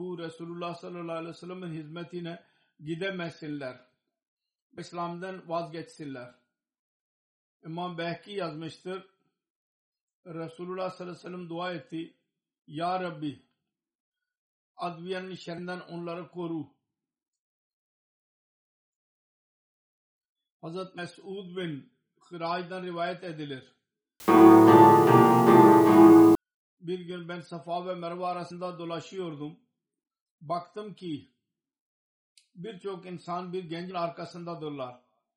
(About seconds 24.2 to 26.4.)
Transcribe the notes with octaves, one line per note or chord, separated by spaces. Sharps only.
A2 F#3 B3
D3 F3 G#3 D4
C3 F3 A#3
A2 F3 G#3 D4
A2 E3 G#3 B3